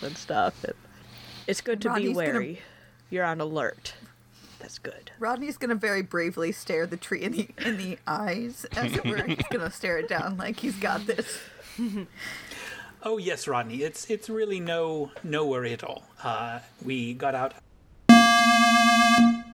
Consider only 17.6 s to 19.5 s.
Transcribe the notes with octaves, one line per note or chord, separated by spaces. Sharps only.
A#3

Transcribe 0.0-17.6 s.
and stuff. It, it's good to Rodney's be gonna- wary. You're on alert. That's good. Rodney's gonna very bravely stare the tree in the in the eyes, as it were. He's gonna stare it down like he's got this. Oh yes, Rodney. It's it's really no no worry at all. Uh, we got out